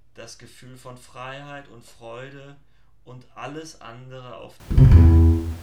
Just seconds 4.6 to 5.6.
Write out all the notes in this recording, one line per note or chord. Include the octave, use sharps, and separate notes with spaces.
E3
C3
G#2
E2